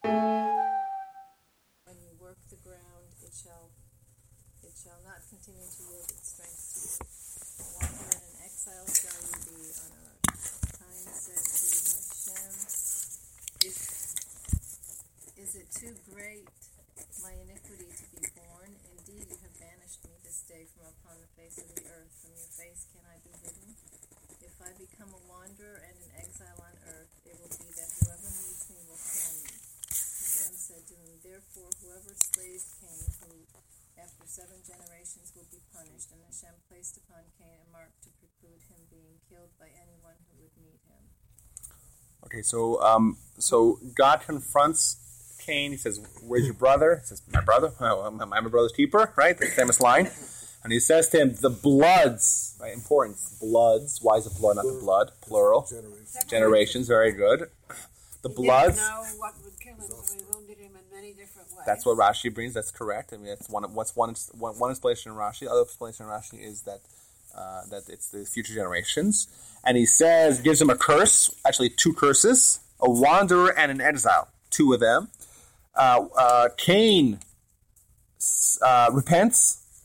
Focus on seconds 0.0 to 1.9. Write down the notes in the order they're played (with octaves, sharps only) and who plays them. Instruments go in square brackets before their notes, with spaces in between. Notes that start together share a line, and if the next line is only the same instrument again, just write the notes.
[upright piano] A3 [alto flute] G#5
[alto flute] G5